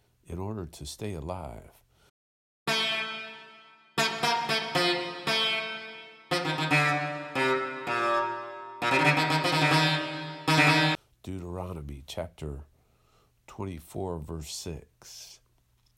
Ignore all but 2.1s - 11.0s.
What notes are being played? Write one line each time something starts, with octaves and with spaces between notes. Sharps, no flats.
A3
A3
A#3
A3
F3
A3
F3
D#3
D#3
D3
C3
A#2
A#2
C3
D#3
D3
D#3
D#3
F3
D#3
D3
D#3
D#3
D3
D#3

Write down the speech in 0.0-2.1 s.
in order to stay alive.